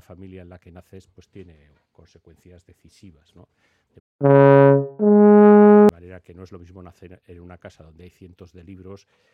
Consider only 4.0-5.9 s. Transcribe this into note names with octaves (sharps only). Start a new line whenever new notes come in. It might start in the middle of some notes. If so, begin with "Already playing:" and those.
C#3
G#3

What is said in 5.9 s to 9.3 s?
manera que no es lo mismo nacer en una casa donde hay cientos de libros